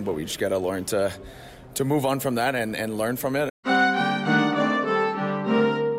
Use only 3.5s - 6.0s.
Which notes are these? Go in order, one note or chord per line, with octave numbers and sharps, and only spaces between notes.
G3 C4 F#5
D3 G3 A#3 G5
D#3 A3 D4 F#5
D#3 A3 C4 D5
G3 C4 A4
D3 G3 D4 G4
D3 A3 C4 A#4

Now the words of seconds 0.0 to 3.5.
But we just got to learn to to move on from that and, and learn from it.